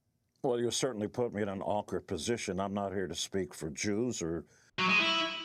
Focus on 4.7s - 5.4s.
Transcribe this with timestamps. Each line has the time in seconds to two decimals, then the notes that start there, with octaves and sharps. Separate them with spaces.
4.79 F#3
4.89 G#3
4.99 E4